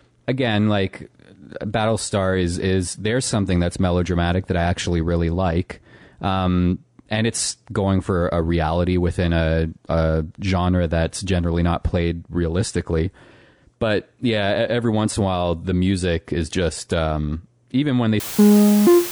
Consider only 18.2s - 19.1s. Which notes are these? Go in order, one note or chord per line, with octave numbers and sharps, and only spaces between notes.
G#3
F4